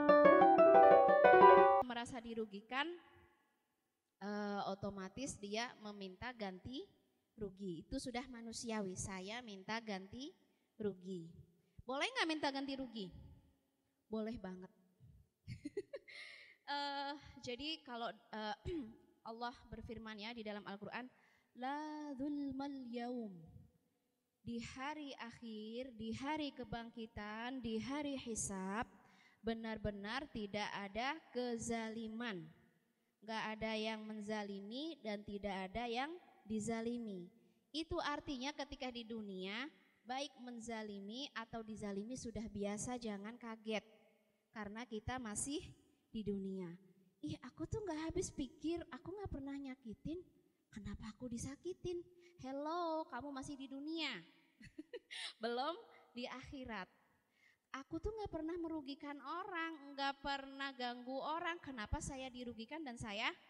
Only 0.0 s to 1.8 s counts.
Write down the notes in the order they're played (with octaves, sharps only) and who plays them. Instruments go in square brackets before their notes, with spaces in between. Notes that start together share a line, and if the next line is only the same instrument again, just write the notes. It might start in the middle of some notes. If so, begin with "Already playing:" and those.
Already playing: [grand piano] D4
[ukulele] D5
[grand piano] E4 [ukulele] C#5
[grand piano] F#4
[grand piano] E4 [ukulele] G5
[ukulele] E5
[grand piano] G4
[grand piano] B4 [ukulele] G5
[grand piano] D5
[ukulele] B4 [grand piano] C#5
[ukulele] D5
[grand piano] B4 [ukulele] F#5
[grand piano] F#4
[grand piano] G4 [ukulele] B5
[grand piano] C#5
[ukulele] G4